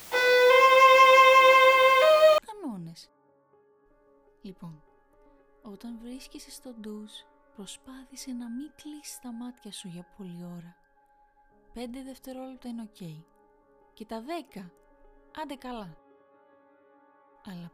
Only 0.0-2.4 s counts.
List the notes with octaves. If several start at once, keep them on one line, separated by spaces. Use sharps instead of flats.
B4
C5
D#5